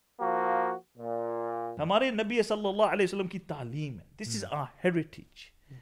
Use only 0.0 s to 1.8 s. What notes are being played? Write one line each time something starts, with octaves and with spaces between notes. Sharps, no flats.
F3 A#3 F#4
A#2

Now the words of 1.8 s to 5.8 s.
ہمارے نبی صلی اللہ علیہ وسلم کی تعلیم ہے this is our heritage